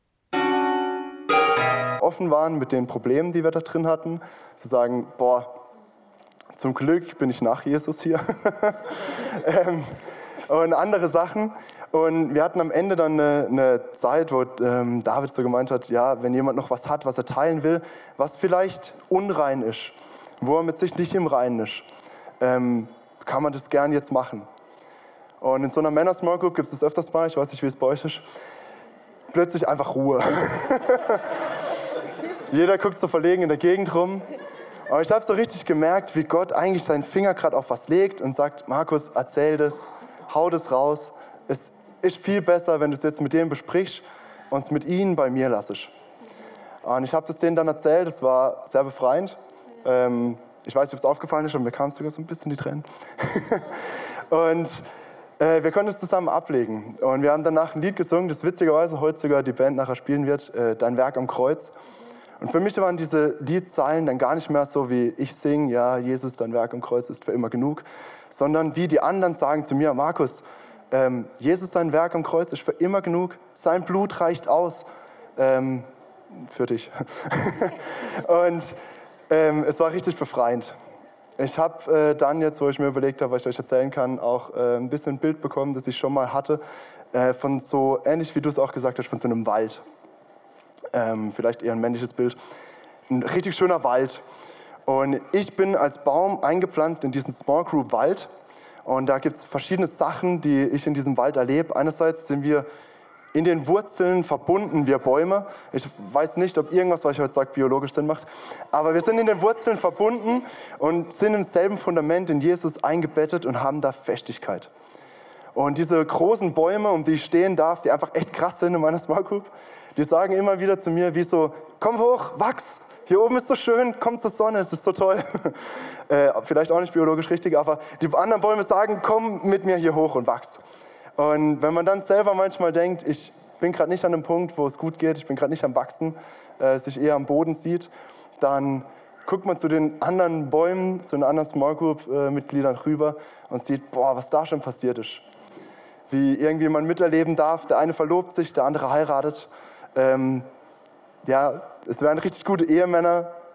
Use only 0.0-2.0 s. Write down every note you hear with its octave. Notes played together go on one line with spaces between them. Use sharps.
C#4 D4 F#4
G#4 A#4 C5 C#5 G5
B2 D#5 E5